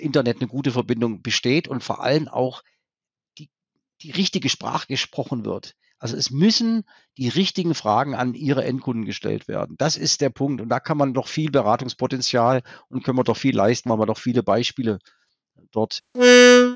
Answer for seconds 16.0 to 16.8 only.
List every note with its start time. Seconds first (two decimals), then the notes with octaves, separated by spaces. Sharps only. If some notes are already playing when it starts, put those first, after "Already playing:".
16.18 B3